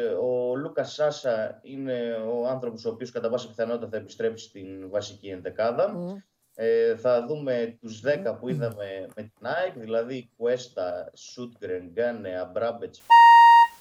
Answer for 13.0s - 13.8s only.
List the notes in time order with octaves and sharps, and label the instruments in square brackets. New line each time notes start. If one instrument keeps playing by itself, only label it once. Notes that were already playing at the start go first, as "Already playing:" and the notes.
[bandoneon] A#5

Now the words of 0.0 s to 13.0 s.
ο Λούκας Σάσα είναι ο άνθρωπος ο οποίος κατά πάσα πιθανότητα θα επιστρέψει στην βασική ενδεκάδα. Ε, θα δούμε τους 10 που είδαμε με την ΑΕΚ, δηλαδή Κουέστα, Σούτγκρεν, Γκάνε, Αμπράμπετς,